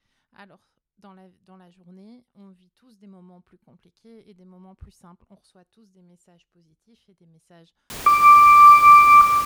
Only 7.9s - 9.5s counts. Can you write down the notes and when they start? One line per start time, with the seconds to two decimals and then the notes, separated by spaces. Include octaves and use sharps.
8.06 D6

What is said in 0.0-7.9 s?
Alors, dans la, dans journée, on vit tous des moments plus compliqués et des moments plus simples. On reçoit tous des messages positifs et des messages